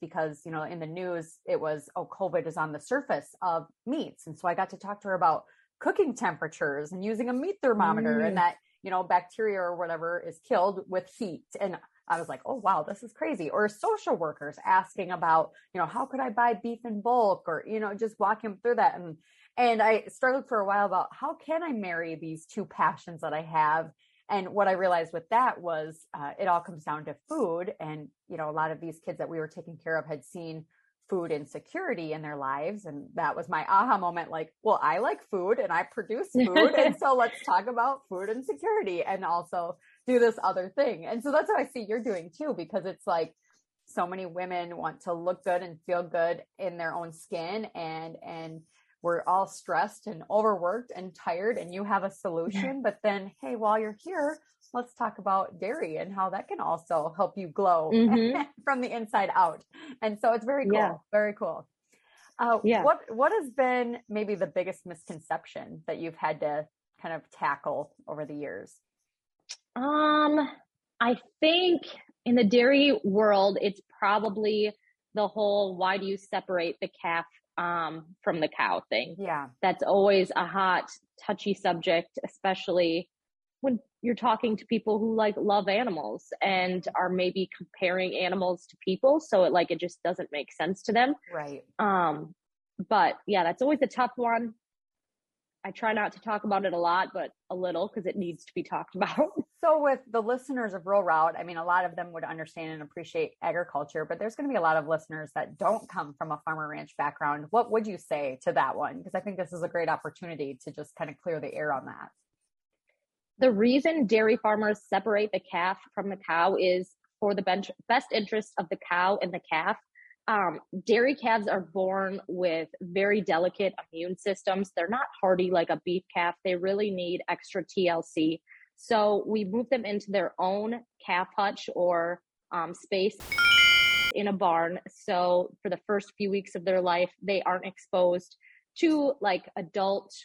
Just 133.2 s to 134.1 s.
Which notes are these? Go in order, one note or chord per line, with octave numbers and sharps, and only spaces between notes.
C#7
F6
D7
F#7
C7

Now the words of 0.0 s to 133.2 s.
because, you know, in the news, it was, oh, COVID is on the surface of meats. And so I got to talk to her about cooking temperatures and using a meat thermometer mm. and that, you know, bacteria or whatever is killed with heat. And I was like, oh, wow, this is crazy. Or social workers asking about, you know, how could I buy beef in bulk or, you know, just walking through that. And, and I struggled for a while about how can I marry these two passions that I have? And what I realized with that was uh, it all comes down to food. And, you know, a lot of these kids that we were taking care of had seen food insecurity in their lives. And that was my aha moment. Like, well, I like food and I produce food. and so let's talk about food insecurity and also do this other thing. And so that's what I see you're doing too, because it's like so many women want to look good and feel good in their own skin and, and, we're all stressed and overworked and tired and you have a solution but then hey while you're here let's talk about dairy and how that can also help you glow mm-hmm. from the inside out. And so it's very cool. Yeah. Very cool. Uh, yeah. What What has been maybe the biggest misconception that you've had to kind of tackle over the years? Um, I think in the dairy world, it's probably the whole "why do you separate the calf um, from the cow" thing. Yeah, that's always a hot, touchy subject, especially when you're talking to people who like love animals and are maybe comparing animals to people so it like it just doesn't make sense to them. Right. Um but yeah that's always a tough one. I try not to talk about it a lot but a little because it needs to be talked about. So with the listeners of rural route i mean a lot of them would understand and appreciate agriculture but there's going to be a lot of listeners that don't come from a farmer ranch background. What would you say to that one? Because i think this is a great opportunity to just kind of clear the air on that the reason dairy farmers separate the calf from the cow is for the best interest of the cow and the calf. Um, dairy calves are born with very delicate immune systems. They're not hardy like a beef calf. They really need extra TLC. So we move them into their own calf hutch or um, space